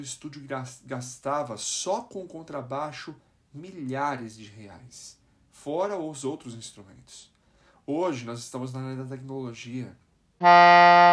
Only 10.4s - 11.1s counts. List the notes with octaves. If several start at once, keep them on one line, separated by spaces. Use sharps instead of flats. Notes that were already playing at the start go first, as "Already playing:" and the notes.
F3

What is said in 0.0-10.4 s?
estúdio gastava só com contrabaixo milhares de reais, fora os outros instrumentos. Hoje nós estamos na área da tecnologia.